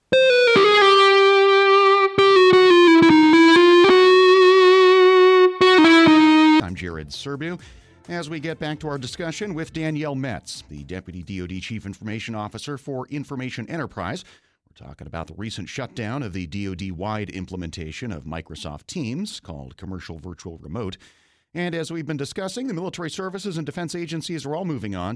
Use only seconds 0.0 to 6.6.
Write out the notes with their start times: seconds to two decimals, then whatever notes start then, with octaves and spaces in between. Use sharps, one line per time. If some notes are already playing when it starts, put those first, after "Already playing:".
0.13 C5
0.30 B4
0.47 A#4
0.56 G4
0.64 G#4
0.81 G4
2.19 G4
2.36 F#4
2.53 F#4
2.70 F4
2.87 E4
3.02 E4
3.10 D#4
3.33 E4
3.56 F4
3.84 G4
3.90 F#4
5.61 F#4
5.78 D#4
5.84 E4
6.07 D#4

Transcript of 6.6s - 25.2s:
I'm Jared Serbu. As we get back to our discussion with Danielle Metz, the Deputy DoD Chief Information Officer for Information Enterprise, we're talking about the recent shutdown of the DoD wide implementation of Microsoft Teams called Commercial Virtual Remote. And as we've been discussing, the military services and defense agencies are all moving on